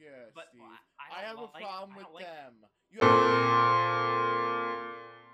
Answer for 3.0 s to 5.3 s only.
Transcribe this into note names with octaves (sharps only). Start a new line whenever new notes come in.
A#2 C4 A4